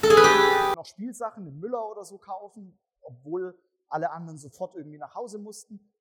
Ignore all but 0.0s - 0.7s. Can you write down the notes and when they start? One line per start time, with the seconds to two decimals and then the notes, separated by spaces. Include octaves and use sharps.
0.03 A4
0.10 G#4
0.17 B4
0.24 G4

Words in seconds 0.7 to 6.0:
noch Spielsachen in Müller oder so kaufen, obwohl alle anderen sofort irgendwie nach Hause mussten.